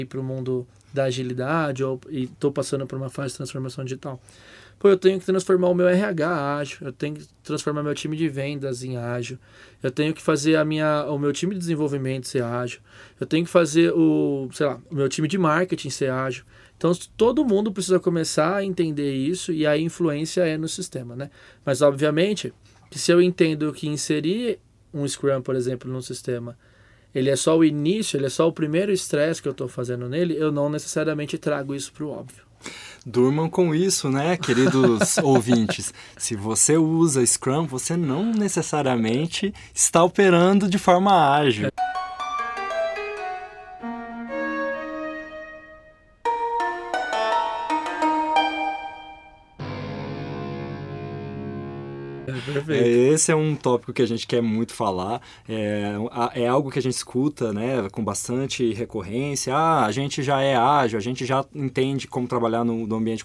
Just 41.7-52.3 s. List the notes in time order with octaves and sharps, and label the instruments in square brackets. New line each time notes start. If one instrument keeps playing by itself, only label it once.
[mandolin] F#4
C#6
D6
A#3
G4
E5
G#4
F#4
[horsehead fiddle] A#3
D#4 C#5
D#5
[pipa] A#4
F4
F#5
A3
A#5
D#4
F3
D#4
G5
[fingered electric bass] G1 [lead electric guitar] C#2